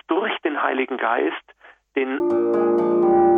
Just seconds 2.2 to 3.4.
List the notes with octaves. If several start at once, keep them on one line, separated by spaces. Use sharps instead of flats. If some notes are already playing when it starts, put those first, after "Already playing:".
Already playing: F3 D4
A#2
G#3
F3
G3